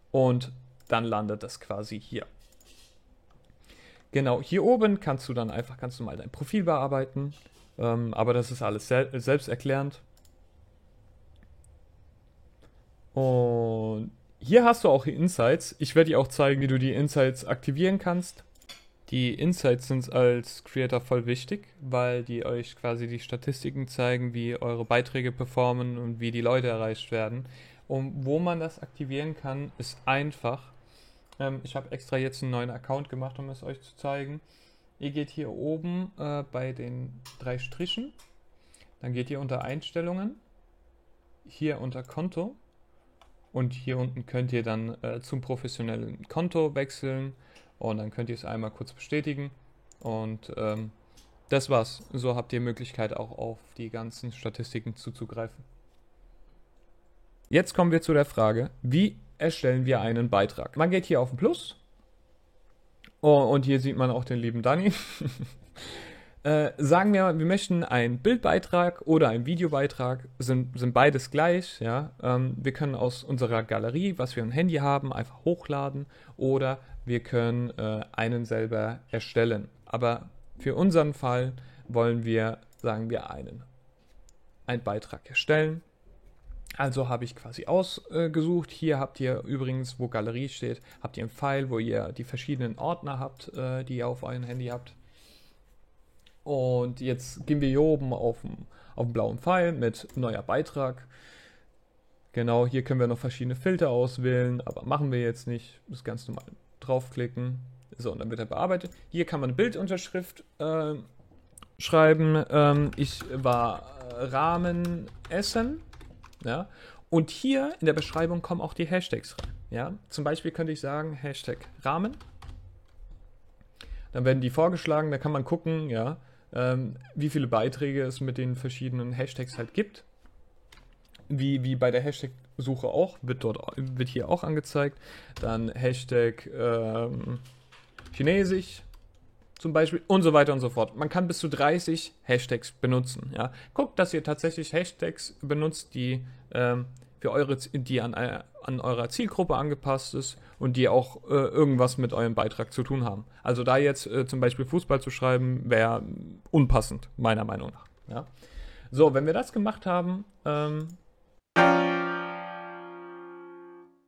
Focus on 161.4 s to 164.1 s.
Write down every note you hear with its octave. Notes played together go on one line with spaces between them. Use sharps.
F3 C#4 D5 F5 G5 A#5